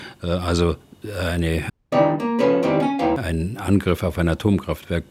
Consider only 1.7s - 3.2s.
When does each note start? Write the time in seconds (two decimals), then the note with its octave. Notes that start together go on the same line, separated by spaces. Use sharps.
1.92 D#3 E3 G3 D4 D#4
2.20 A#3
2.39 F3 C#4 A4 B4
2.63 D#3 E3 G3 C4
2.80 C#4 G#5
2.99 D#2 D#3 E3 F5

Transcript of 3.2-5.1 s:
ein Angriff auf ein Atomkraftwerk